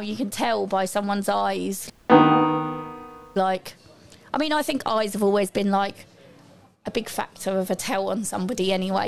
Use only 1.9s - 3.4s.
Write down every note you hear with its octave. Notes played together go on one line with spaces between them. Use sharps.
D#3 B3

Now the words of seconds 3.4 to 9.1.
Like, I mean, I think eyes have always been like a big factor of a tell on somebody anyway.